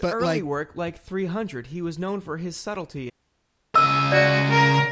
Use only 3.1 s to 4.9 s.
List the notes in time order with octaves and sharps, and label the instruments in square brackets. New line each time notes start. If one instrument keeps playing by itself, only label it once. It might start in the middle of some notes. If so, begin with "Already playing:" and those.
[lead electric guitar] C#3 D#5 [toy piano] E6
[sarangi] F#4 [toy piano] D5
[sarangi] A#4